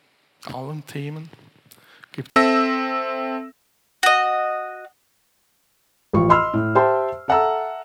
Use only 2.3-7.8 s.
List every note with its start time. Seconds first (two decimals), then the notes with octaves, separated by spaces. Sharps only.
2.36 C4 A4 E5 E6 A#6
4.03 F#4 D#5
6.13 A1 F3 F4 C#6
6.29 D#5 B5 C6 E6 F6
6.53 A2
6.75 G4 C5 E5 G5 A5 C6
7.28 A4 E5 F#5 A5 A#5 E6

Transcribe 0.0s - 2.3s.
Allen Themen? Gibt